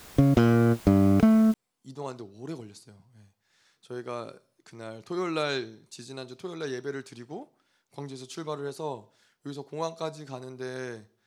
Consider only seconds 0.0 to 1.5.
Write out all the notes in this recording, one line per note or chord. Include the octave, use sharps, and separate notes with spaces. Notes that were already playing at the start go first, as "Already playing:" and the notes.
C#3
A#2
G2
A3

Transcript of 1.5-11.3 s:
이동하는데 오래 걸렸어요. 예. 저희가 그날 토요일 날 지지난주 토요일 날 예배를 드리고 광주에서 출발을 해서 여기서 공항까지 가는데